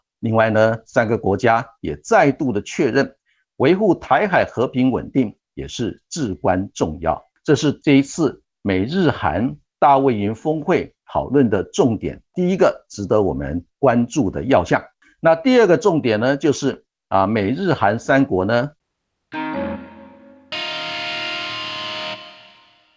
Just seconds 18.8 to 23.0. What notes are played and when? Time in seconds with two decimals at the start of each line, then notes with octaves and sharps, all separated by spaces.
19.34 D#3 C4 A#5 G6
19.54 C2 F2 A2 C#5
20.53 D#4 F4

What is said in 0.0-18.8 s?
另外呢，三个国家也再度的确认，维护台海和平稳定也是至关重要。这是这一次美日韩大卫营峰会讨论的重点，第一个值得我们关注的要项。那第二个重点呢，就是啊，美日韩三国呢。